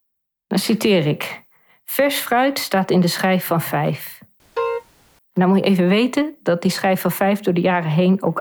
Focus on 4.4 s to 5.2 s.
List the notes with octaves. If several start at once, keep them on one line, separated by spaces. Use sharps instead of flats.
A#4 C5